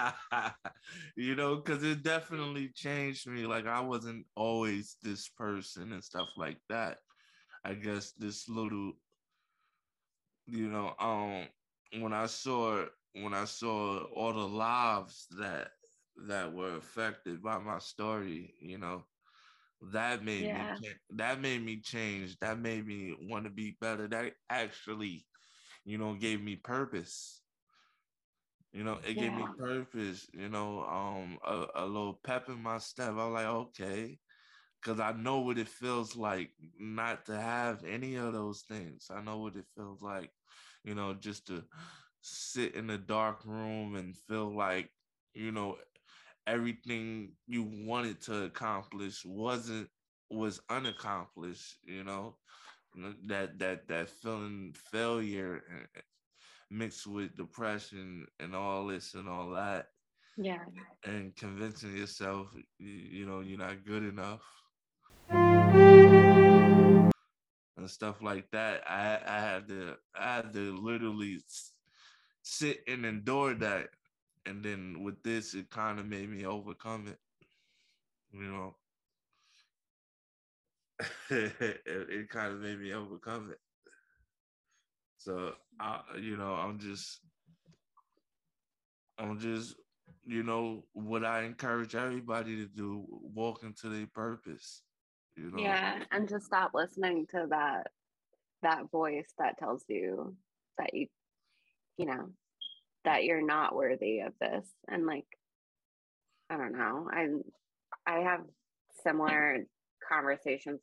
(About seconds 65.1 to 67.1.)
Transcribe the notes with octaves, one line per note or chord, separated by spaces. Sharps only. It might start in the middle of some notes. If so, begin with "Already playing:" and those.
G#2 F3 F4
G4
G4